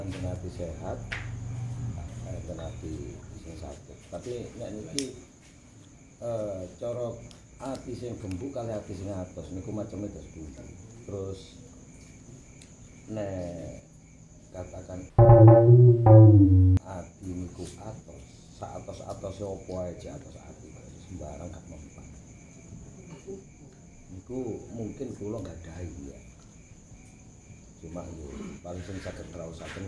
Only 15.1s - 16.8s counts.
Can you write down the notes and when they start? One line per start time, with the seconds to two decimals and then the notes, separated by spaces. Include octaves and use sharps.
15.18 A#2
15.29 A#2
15.38 A2
15.48 A#2
15.67 B2
15.87 A#2
16.06 A2
16.26 G#2
16.36 G2
16.44 F#2